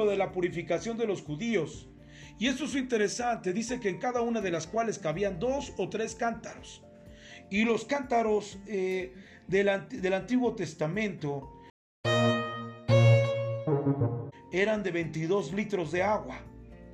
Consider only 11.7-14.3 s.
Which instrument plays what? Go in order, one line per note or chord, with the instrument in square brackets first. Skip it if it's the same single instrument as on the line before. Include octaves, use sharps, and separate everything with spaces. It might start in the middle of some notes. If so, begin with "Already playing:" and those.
[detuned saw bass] A#2 [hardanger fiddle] D#5
[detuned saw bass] A#2 [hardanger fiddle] C#5
[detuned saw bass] D#3
C#3
C#3
A#2